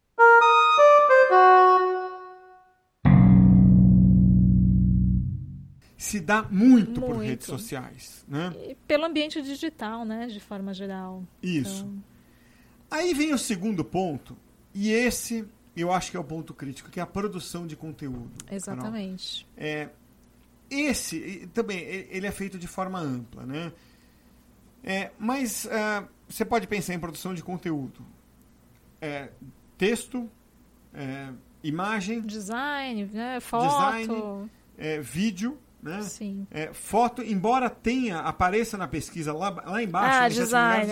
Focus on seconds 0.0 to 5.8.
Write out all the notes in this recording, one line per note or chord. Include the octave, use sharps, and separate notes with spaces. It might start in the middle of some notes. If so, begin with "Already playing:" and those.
A#4
D#6
D5
C5
F#4
F#1 B1 C#3